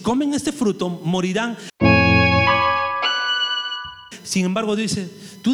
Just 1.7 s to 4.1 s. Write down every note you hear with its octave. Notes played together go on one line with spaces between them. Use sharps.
F2 A2 C#5 G#5
B5 D6 G#6
F#6